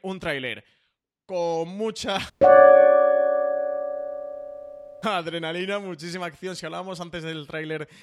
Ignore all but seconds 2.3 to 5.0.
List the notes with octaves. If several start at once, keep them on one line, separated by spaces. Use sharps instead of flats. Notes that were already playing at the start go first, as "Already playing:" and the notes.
C#5 D5 F#5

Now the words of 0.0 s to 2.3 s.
Un tráiler con mucha